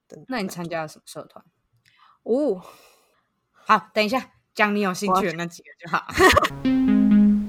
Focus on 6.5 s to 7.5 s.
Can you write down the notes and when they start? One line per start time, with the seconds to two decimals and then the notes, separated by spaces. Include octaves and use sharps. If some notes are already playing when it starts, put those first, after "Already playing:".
Already playing: C#3
6.65 C4
6.88 G#3
7.11 G#3